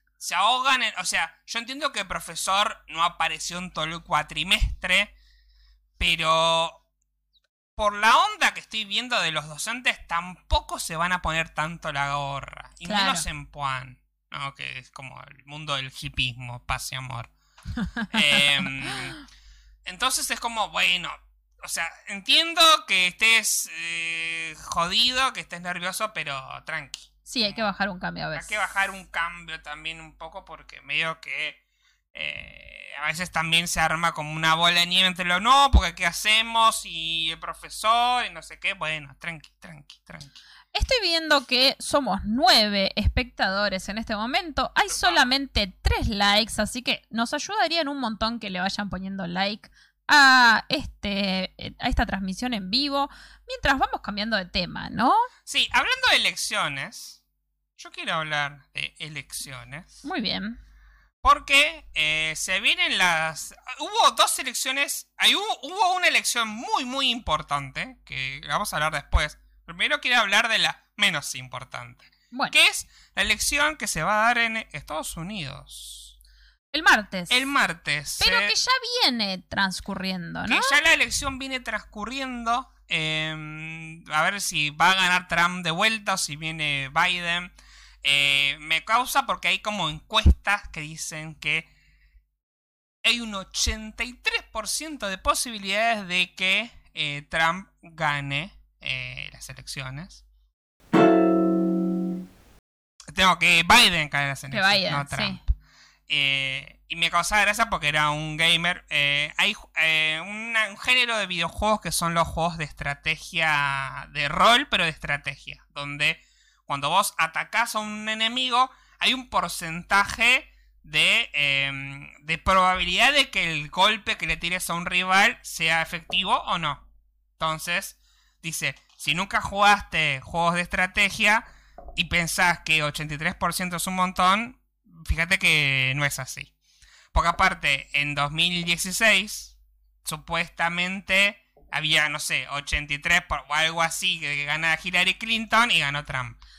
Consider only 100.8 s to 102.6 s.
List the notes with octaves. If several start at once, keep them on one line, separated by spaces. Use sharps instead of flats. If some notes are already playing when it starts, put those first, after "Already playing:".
F#3 C#4 E4 A4 C5 F5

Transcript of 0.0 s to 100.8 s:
se ahogan en. O sea, yo entiendo que el profesor no apareció en todo el cuatrimestre. Pero. Por la onda que estoy viendo de los docentes, tampoco se van a poner tanto la gorra. Y Claro. menos en Puan, ¿no? Que es como el mundo del hipismo, paz y amor. Em, entonces es como, bueno, o sea, entiendo que estés eh, jodido, que estés nervioso, pero tranqui. Sí, hay que bajar un cambio a Hay veces. que bajar un cambio también un poco porque medio que eh, a veces también se arma como una bola de nieve entre lo no, porque qué hacemos y el profesor y no sé qué. Bueno, tranqui, tranqui, tranqui. Estoy viendo que somos nueve espectadores en este momento. Hay solamente tres likes, así que nos ayudarían un montón que le vayan poniendo like a, este, a esta transmisión en vivo mientras vamos cambiando de tema, ¿no? Sí, hablando de elecciones, yo quiero hablar de elecciones. Muy bien. Porque eh, se vienen las... Hubo dos elecciones... Hay, hubo, hubo una elección muy, muy importante, que vamos a hablar después. Primero quiero hablar de la menos importante, Bueno, que es la elección que se va a dar en Estados Unidos. el martes. El martes. Pero eh, que ya viene transcurriendo, que ¿no? ya la elección viene transcurriendo. eh, a ver si va a ganar Trump de vuelta o si viene Biden. Eh, me causa porque hay como encuestas que dicen que hay un 83% de posibilidades de que eh, Trump gane eh, las elecciones.